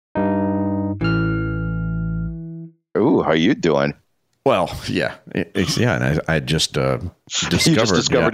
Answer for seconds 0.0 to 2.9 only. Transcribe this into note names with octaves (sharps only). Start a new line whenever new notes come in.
G2 D#4
A1 E3 F6